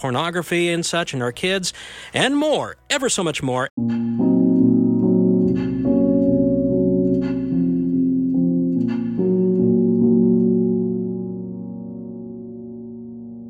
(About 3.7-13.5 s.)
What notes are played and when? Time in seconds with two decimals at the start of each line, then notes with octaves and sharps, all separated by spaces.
3.77 A#2
4.18 F#3 C4 D#4
4.60 A#2
5.02 F#3 C4 D#4
5.44 C2
5.85 C3 F#3 A#3 C#4
6.27 C2
6.68 C3 F#3 A#3 C#4
7.09 C3
7.52 F3 C4
7.93 C3
8.34 F3 C4
8.76 A#2
9.18 F#3 A#3
9.59 A#2
10.01 F#3 A#3